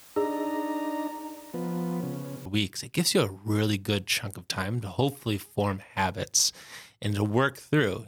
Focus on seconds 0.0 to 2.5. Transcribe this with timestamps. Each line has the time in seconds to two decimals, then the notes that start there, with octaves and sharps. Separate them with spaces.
0.16 D4 D#4 G#4 A#5
1.54 F3 B3
2.03 C#3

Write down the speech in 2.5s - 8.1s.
weeks, it gives you a really good chunk of time to hopefully form habits and to work through.